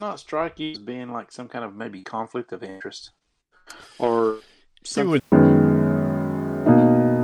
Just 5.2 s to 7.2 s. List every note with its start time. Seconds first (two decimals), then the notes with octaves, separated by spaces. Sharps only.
5.32 F#2 D#3 G#3 B3
6.66 B2 A#3 D#4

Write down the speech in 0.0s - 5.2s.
not strike you as being like some kind of maybe conflict of interest, or something